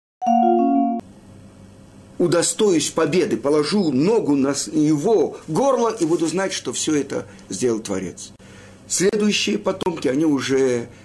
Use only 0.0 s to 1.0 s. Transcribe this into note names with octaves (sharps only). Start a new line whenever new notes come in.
F#5
A#3 F5
F4
C#4
A#3